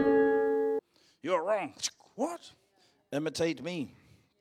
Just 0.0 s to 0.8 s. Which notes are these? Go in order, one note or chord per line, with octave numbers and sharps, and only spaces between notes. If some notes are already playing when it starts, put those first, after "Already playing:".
Already playing: C#4 A4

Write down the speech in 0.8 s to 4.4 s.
You're wrong. What? Imitate me,